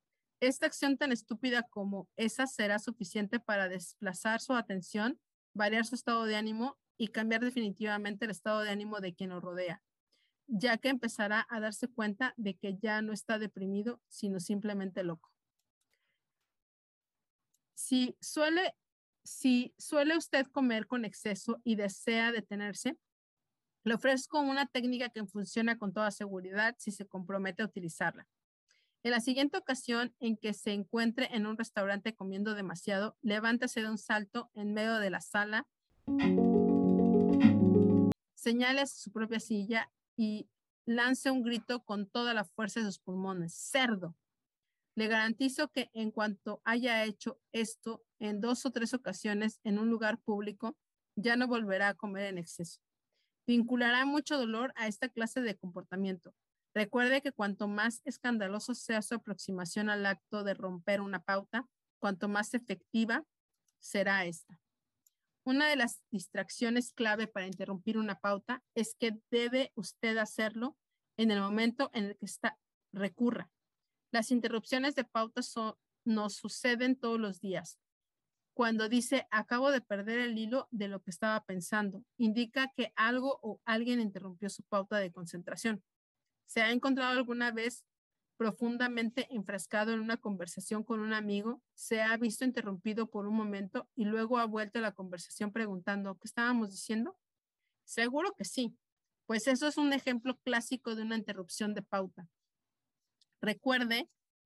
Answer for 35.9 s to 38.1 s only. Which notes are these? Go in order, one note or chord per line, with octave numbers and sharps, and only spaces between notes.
C#4
F#3
A#3
G#4
C#4
F#3
A#3
G#4
C#4
G#2
F#3
G#4
C#4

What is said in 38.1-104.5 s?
señale su propia silla y lance un grito con toda la fuerza de sus pulmones. Cerdo. Le garantizo que en cuanto haya hecho esto en dos o tres ocasiones en un lugar público, ya no volverá a comer en exceso. Vinculará mucho dolor a esta clase de comportamiento. Recuerde que cuanto más escandaloso sea su aproximación al acto de romper una pauta, cuanto más efectiva será esta. Una de las distracciones clave para interrumpir una pauta es que debe usted hacerlo en el momento en el que está, recurra. Las interrupciones de pautas nos suceden todos los días. Cuando dice, acabo de perder el hilo de lo que estaba pensando, indica que algo o alguien interrumpió su pauta de concentración. ¿Se ha encontrado alguna vez profundamente enfrascado en una conversación con un amigo, se ha visto interrumpido por un momento y luego ha vuelto a la conversación preguntando, ¿qué estábamos diciendo? Seguro que sí, pues eso es un ejemplo clásico de una interrupción de pauta. Recuerde